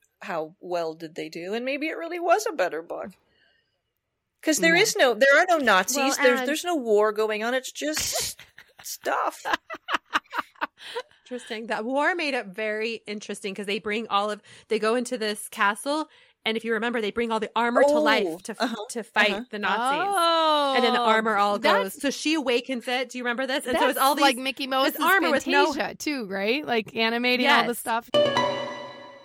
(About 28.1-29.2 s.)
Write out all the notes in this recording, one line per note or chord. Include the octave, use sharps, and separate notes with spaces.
D5
C#5
B5